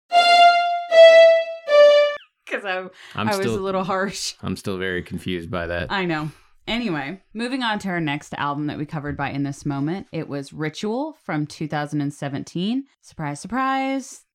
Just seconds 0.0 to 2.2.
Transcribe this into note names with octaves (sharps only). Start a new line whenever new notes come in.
F5
E5
D5